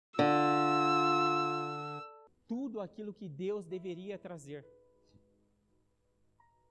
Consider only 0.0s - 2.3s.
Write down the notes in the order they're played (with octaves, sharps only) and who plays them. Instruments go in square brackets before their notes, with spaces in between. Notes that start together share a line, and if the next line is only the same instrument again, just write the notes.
[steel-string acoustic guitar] D3 [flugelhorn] F4 [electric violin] E6